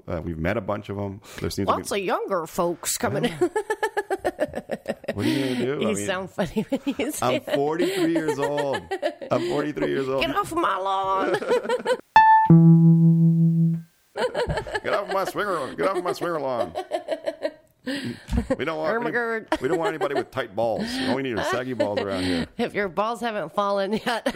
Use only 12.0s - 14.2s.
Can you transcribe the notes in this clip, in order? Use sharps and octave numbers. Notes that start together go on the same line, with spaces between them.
A5
E3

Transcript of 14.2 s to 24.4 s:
Get off my swinger! Get off my swinger lawn! We don't want any, we don't want anybody with tight balls. All we need are saggy balls around here, if your balls haven't fallen yet.